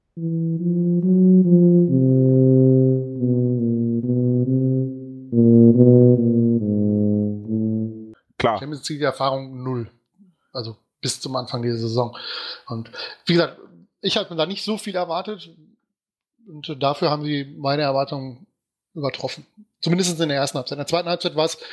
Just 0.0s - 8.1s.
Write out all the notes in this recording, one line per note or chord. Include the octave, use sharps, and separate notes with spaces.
E3
F3
F#3
F3
C3
B2
A#2
B2
C3
A#2
B2
A#2
G#2
A2